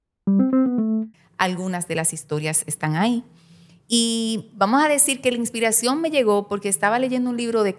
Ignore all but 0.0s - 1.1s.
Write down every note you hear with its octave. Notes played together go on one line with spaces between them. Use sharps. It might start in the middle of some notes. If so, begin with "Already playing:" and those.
G3
C4
C4
B3
A3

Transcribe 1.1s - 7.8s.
algunas de las historias están ahí. Y vamos a decir que la inspiración me llegó porque estaba leyendo un libro de